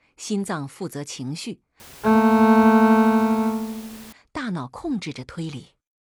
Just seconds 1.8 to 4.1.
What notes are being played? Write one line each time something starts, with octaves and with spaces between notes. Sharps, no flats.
A3 A#3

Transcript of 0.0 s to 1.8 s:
心脏负责情绪，